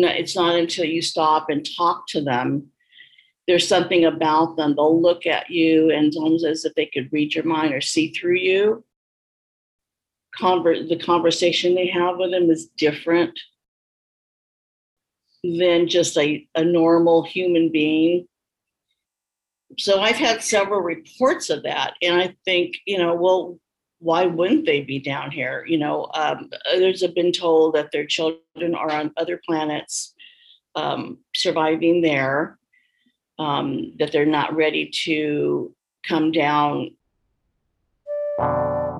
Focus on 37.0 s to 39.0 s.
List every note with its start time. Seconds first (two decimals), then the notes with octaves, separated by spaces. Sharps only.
38.07 D5
38.39 F2 B2 D3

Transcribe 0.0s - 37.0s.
it's not until you stop and talk to them there's something about them. They'll look at you and it's almost as if they could read your mind or see through you conver- the conversation they have with them is different than just a, a normal human being. So I've had several reports of that. And I think, you know, well, why wouldn't they be down here? You know, um, others have been told that their children are on other planets um, surviving there. um, that they're not ready to come down